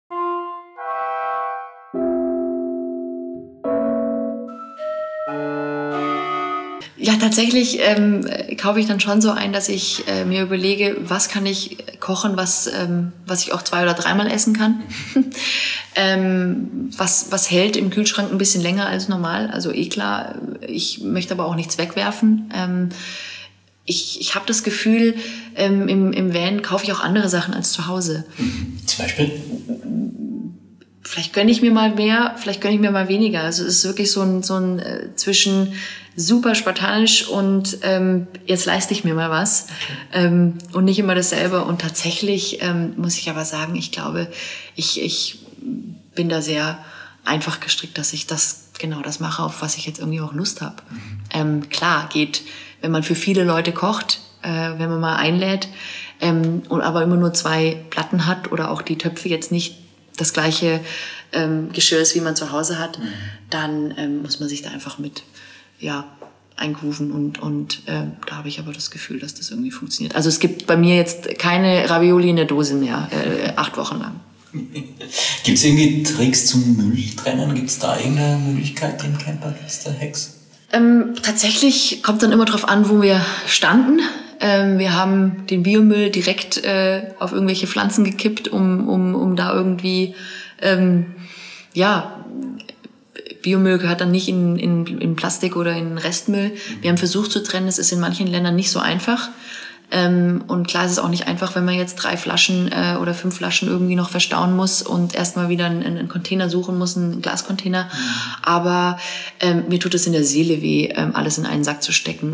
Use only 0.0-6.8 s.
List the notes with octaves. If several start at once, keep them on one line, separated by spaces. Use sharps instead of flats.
F4
B4 E5 F5 G5 C#6
C4 F4 G4 E5
A#3 C#4 B4 C#5 E5
E6
D#5
D3 G#5
D4 E4 F#4 F5 D#6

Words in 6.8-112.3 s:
Ja, tatsächlich ähm, kaufe ich dann schon so ein, dass ich äh, mir überlege, was kann ich kochen, was, ähm, was ich auch zwei oder dreimal essen kann. ähm, was, was hält im Kühlschrank ein bisschen länger als normal. Also eh klar, ich möchte aber auch nichts wegwerfen. Ähm, ich, ich habe das Gefühl, ähm, im, im Van kaufe ich auch andere Sachen als zu Hause. Zum Beispiel? Vielleicht gönne ich mir mal mehr, vielleicht gönne ich mir mal weniger. Also es ist wirklich so ein, so ein äh, zwischen super spartanisch und ähm, jetzt leiste ich mir mal was okay. ähm, und nicht immer dasselbe. Und tatsächlich ähm, muss ich aber sagen, ich glaube, ich, ich bin da sehr einfach gestrickt, dass ich das genau das mache, auf was ich jetzt irgendwie auch Lust habe. Mhm. Ähm, klar, geht, wenn man für viele Leute kocht, äh, wenn man mal einlädt ähm, und aber immer nur zwei Platten hat oder auch die Töpfe jetzt nicht das gleiche ähm, Geschirr ist, wie man zu Hause hat, mhm. dann ähm, muss man sich da einfach mit ja, eingrooven und, und äh, da habe ich aber das Gefühl, dass das irgendwie funktioniert. Also es gibt bei mir jetzt keine Ravioli in der Dose mehr, äh, acht Wochen lang. Gibt es irgendwie Tricks zum Mülltrennen? Gibt es da irgendeine Möglichkeit im Camper? Gibt es da Hacks? Ähm, tatsächlich kommt dann immer darauf an, wo wir standen. Ähm, wir haben den Biomüll direkt äh, auf irgendwelche Pflanzen gekippt, um, um, um da irgendwie ähm, ja, Biomüll gehört dann nicht in, in, in Plastik oder in Restmüll. Wir haben versucht zu trennen, es ist in manchen Ländern nicht so einfach. Ähm, und klar ist es auch nicht einfach, wenn man jetzt drei Flaschen äh, oder fünf Flaschen irgendwie noch verstauen muss und erstmal wieder einen, einen Container suchen muss, einen Glascontainer. Mhm. Aber ähm, mir tut es in der Seele weh, ähm, alles in einen Sack zu stecken